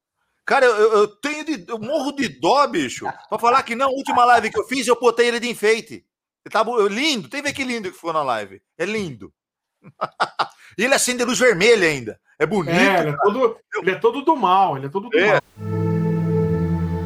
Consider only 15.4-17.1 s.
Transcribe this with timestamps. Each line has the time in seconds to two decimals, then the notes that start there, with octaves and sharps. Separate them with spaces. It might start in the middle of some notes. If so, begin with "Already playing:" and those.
15.54 G#2 E3 A4
15.95 G#2 E3 A4
16.37 F2 E3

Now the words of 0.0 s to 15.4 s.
Cara, eu, eu tenho de, eu morro de dó, bicho. Pra falar que não, última live que eu fiz, eu botei ele de enfeite. Tá lindo, tem ver que lindo que foi na live. É lindo. E ele acende luz vermelha ainda. É bonito. É, ele, é todo, ele é todo do mal, ele é todo do é.